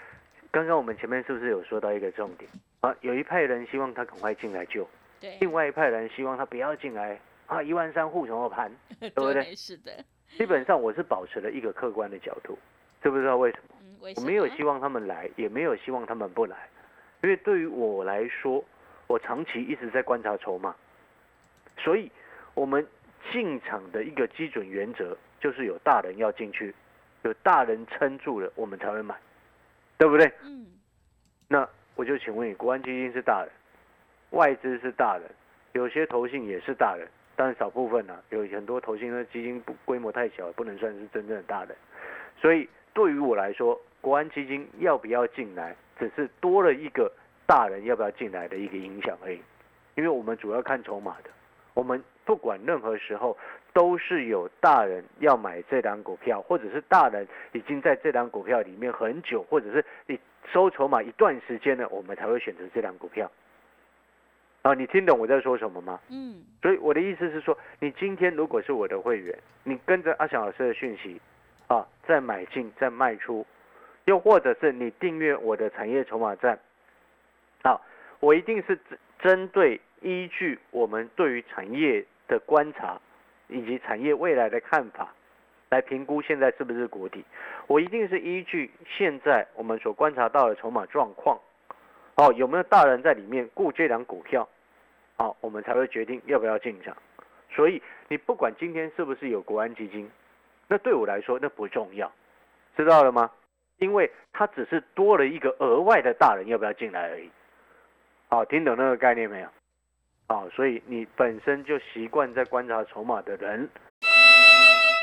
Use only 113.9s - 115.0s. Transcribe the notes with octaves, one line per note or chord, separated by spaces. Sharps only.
E5 E6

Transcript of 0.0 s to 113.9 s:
刚刚我们前面是不是有说到一个重点啊？有一派人希望他赶快进来救，对，另外一派人希望他不要进来啊，一万三护什么盘， 对不对？是的，基本上我是保持了一个客观的角度，知不知道为什么？嗯，为什么？我没有希望他们来，也没有希望他们不来，因为对于我来说，我长期一直在观察筹码，所以我们进场的一个基准原则就是有大人要进去，有大人撑住了，我们才会买，对不对？嗯，那我就请问你，国安基金是大人，外资是大人，有些投信也是大人，但少部分呢、有很多投信的基金规模太小，不能算是真正的大人。所以对于我来说，国安基金要不要进来，只是多了一个大人要不要进来的一个影响而已。因为我们主要看筹码的，我们不管任何时候都是有大人要买这档股票，或者是大人已经在这档股票里面很久，或者是你收筹码一段时间了，我们才会选择这档股票。啊，你听懂我在说什么吗？嗯，所以我的意思是说，你今天如果是我的会员，你跟着阿翔老师的讯息，啊，再买进再卖出，又或者是你订阅我的产业筹码站，好，我一定是针针对依据我们对于产业的观察以及产业未来的看法来评估现在是不是谷底，我一定是依据现在我们所观察到的筹码状况，哦，有没有大人在里面顾这两股票？好，我们才会决定要不要进场。所以你不管今天是不是有国安基金，那对我来说那不重要，知道了吗？因为它只是多了一个额外的大人要不要进来而已。好，听懂那个概念没有？好，所以你本身就习惯在观察筹码的人，